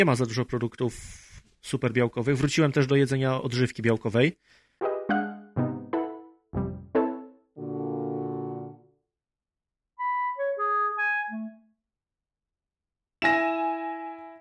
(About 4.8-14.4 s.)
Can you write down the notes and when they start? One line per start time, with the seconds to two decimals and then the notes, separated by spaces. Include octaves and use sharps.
4.81 F4 G4 G#4 B4 D#5
5.09 G#3 D4 G#4 F5 F#5 F#6
5.56 G#2 C3 B3 D#4
5.93 E4 A4 B4 F#5 B5
6.53 A1 F2 C3 G3
6.95 C4 E4 A4 B4 C#5 A5
7.59 A#2 D3 F#4
9.99 B5
10.38 C#5
10.59 G#4
10.98 G#5
11.31 A3
13.22 E4 G#5 A#6 E7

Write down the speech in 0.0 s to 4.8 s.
ma za dużo produktów super białkowych. Wróciłem też do jedzenia odżywki białkowej,